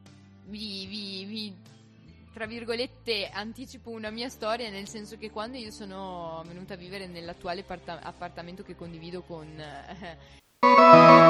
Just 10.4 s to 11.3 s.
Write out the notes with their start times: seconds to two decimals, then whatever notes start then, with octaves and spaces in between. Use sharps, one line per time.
10.63 B3 C#5
10.78 B3 E5
10.93 E3 D#5
11.08 B3 C#5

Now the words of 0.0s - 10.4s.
vi, vi- vi, tra virgolette, anticipo una mia storia, nel senso che quando io sono venuta a vivere nell'attuale parta- appartamento che condivido con eh,